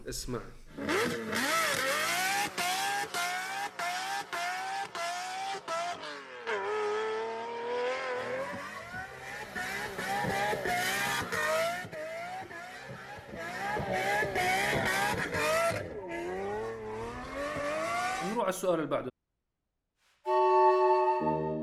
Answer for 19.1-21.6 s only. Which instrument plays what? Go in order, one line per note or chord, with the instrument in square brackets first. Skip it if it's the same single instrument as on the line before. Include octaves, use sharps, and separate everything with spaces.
[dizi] F#4 [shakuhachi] D#5 [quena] A5
[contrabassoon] D#2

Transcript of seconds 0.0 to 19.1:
اسمع. على السؤال اللي بعده.